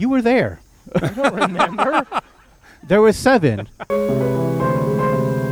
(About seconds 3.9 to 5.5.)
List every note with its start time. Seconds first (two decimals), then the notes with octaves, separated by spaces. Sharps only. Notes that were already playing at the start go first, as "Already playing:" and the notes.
Already playing: G#3 C#5 C#6
4.09 C3
4.21 B4 B5
4.35 E3
4.60 D2 C5 C6
4.85 G#3
4.99 C5 C6
5.12 C3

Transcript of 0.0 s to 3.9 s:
You were there. I don't remember. There was seven.